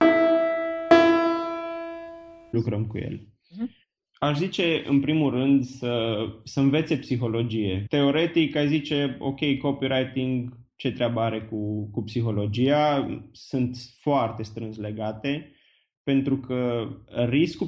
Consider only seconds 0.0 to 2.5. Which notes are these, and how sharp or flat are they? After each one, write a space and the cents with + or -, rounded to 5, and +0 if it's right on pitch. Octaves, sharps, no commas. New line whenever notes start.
E4 +0
E4 +20